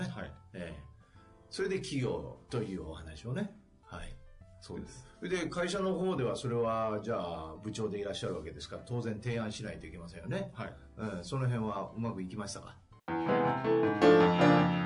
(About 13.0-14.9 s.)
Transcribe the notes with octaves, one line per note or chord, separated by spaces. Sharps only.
E2
C3 E3 G#3 B3
C3
E3 A3
G#2
F3 A3 D4
F2
C#3 F3 A#3 D4
F2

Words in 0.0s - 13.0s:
はい。えーそれで企業というお話をね。はい。そうです。で会社の方ではそれはじゃあ部長でいらっしゃるわけですから当然提案しないといけませんよね。はい。うん、その辺はうまくいきましたか？